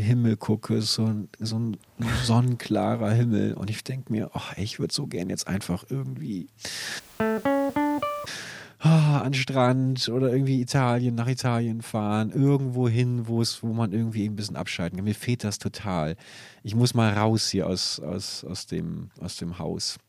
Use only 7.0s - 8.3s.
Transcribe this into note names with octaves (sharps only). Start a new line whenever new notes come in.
A3
C#4
D4
D5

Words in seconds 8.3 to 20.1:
ah, an Strand oder irgendwie Italien, nach Italien fahren, irgendwo hin, wo es, wo man irgendwie ein bisschen abschalten kann. Mir fehlt das total. Ich muss mal raus hier aus, aus, aus, dem, aus dem Haus.